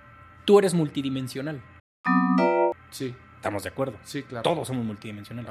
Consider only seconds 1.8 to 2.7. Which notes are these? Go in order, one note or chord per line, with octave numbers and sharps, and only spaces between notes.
F#3 B3 C4 D6 D#6
F4 B4 D5 E5 G5 A#5